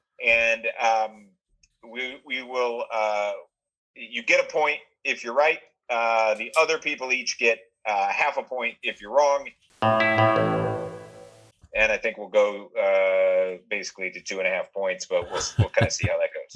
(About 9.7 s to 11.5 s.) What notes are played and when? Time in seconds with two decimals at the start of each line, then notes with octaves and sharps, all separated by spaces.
9.82 A2
10.00 E4
10.18 A2
10.36 A1